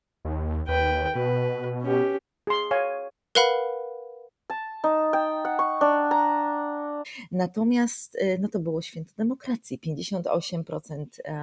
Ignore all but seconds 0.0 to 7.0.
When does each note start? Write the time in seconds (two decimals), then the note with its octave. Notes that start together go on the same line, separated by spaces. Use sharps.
0.25 D#2
0.68 D#2 B4 G5
1.15 B2 B4
1.82 C#4 G4
2.47 G#4 C6
2.71 C#5 F5 G#5
3.35 A#4 B4 F5 F#5 B5
4.50 A5
4.84 D#4
5.13 G5
5.45 F#5
5.59 C#6
5.81 D4
6.11 A#5